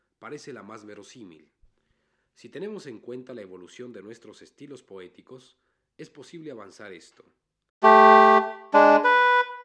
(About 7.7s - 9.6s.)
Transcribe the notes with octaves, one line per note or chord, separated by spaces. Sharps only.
A3 G4
G#3 D4
B4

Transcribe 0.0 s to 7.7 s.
parece la más verosímil. Si tenemos en cuenta la evolución de nuestros estilos poéticos, es posible avanzar esto.